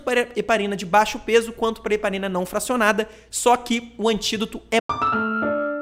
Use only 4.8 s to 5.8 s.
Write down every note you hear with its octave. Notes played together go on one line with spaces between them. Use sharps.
D6
E6
A3 F6
D4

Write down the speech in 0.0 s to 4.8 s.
para heparina de baixo peso quanto para heparina não fracionada, só que o antídoto é